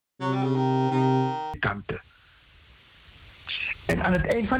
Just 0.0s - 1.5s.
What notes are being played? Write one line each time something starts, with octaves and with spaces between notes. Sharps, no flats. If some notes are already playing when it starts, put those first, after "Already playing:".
C3 F#3
G3
C#3
D#3
C3 D#3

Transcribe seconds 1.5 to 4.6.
kanten. En aan het eind van